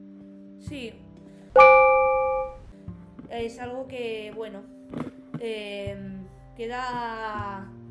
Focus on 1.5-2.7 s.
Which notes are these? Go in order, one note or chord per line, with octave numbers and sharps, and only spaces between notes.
C5 G#5 D6 D7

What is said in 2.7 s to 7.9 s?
es algo que, bueno, eh, queda,